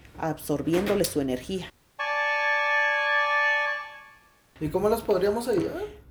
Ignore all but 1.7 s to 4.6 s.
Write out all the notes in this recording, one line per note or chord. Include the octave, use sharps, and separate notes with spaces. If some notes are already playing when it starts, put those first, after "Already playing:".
D5 G#5 A5 C#6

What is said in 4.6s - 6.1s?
¿Y cómo los podríamos ayudar?